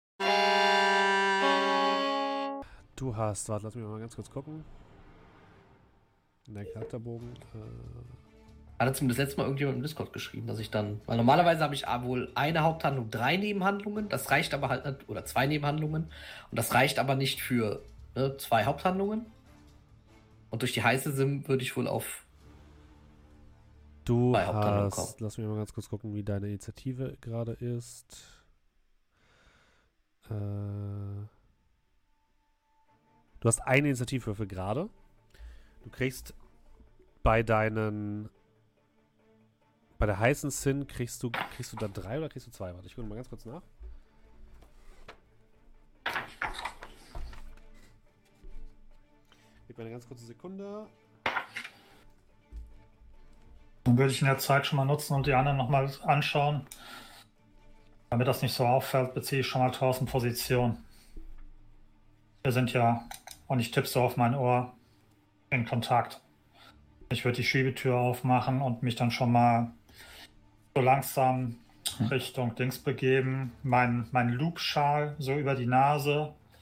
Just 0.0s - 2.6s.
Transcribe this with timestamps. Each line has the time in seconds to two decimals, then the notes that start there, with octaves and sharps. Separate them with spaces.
0.20 G3 G#3 F5
1.40 G#3 C#4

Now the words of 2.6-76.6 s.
du hast, warte, lass mich mal ganz kurz gucken. In dein Charakterbogen. Äh, Hatte zumindest letztes Mal irgendjemand im Discord geschrieben, dass ich dann. Weil normalerweise habe ich wohl eine Haupthandlung, drei Nebenhandlungen. Das reicht aber halt nicht, oder zwei Nebenhandlungen. Und das reicht aber nicht für ne, zwei Haupthandlungen. Und durch die heiße Sim würde ich wohl auf. du hast, kommen. lass mich mal ganz kurz gucken, wie deine Initiative gerade ist. Äh, du hast eine Initiativwürfel gerade. Du kriegst bei deinen bei der heißen Sin kriegst du kriegst du da drei oder kriegst du zwei? Warte, ich gucke mal ganz kurz nach. Gib mir eine ganz kurze Sekunde. Dann würde ich in der Zeit schon mal nutzen und die anderen nochmal anschauen. Damit das nicht so auffällt, beziehe ich schon mal Thorsten Position. Wir sind ja, und ich tippe so auf mein Ohr, in Kontakt. Ich würde die Schiebetür aufmachen und mich dann schon mal so langsam Richtung Dings begeben. Mein, mein Loop-Schal so über die Nase,